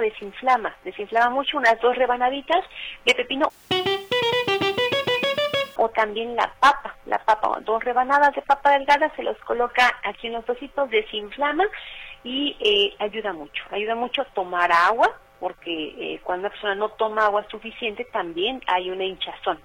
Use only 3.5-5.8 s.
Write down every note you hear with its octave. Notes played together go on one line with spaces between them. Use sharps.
F#4
G4
B4
A#4
B4
G4
G4
B4
C#5
B4
C#5
D5
C#5